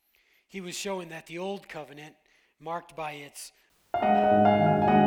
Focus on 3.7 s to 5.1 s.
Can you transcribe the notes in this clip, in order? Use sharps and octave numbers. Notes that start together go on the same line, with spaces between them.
F5
G#3 D#5 F#5
D#5 F#5
G#2
F5 G#5
D#3
F5 G#5
G#5
G#3 D#5 F#5